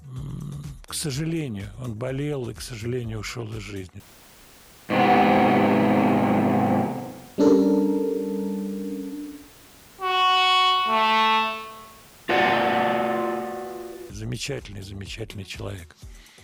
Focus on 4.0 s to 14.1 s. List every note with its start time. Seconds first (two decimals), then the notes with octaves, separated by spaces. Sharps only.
4.90 G#2 C3 B3
7.38 G3 C#4 D4 A4 A#4
10.01 F#4
10.89 A3
12.29 F4 F#4 B4 D5 F#5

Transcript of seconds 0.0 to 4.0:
К сожалению, он болел и, к сожалению, ушел из жизни.